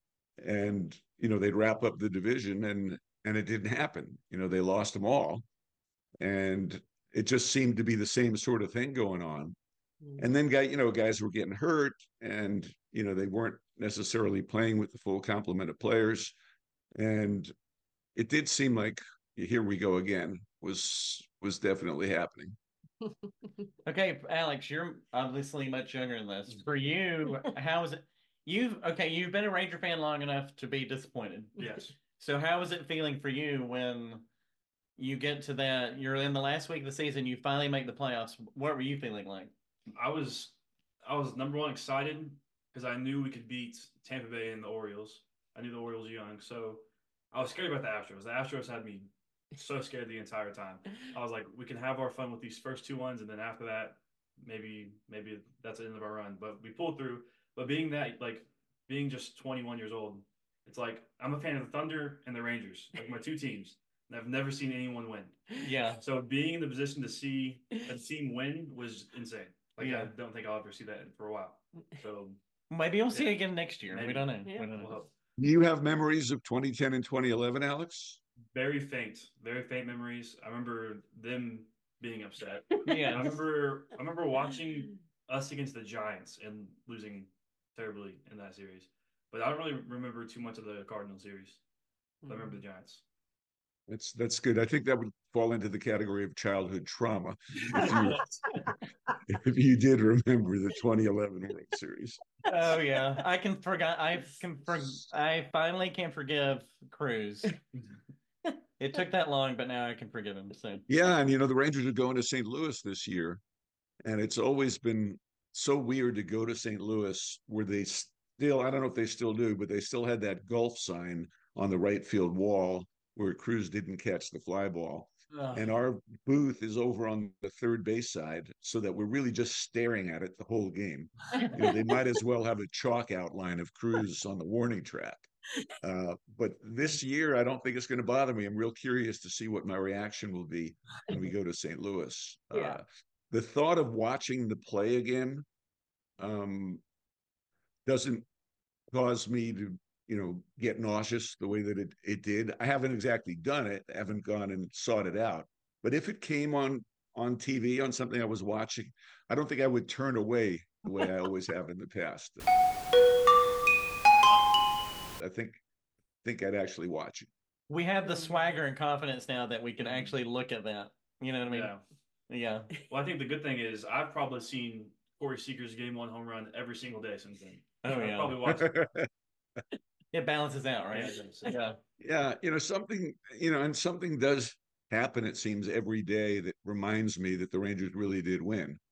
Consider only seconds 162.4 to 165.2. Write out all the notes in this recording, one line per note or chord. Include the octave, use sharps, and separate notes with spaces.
F#5
B4
D6
D#7
G#5
C6
F#7